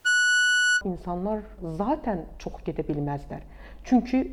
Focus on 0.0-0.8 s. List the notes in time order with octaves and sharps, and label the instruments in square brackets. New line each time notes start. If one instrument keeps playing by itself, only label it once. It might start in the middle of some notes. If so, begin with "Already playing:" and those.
[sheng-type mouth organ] F#6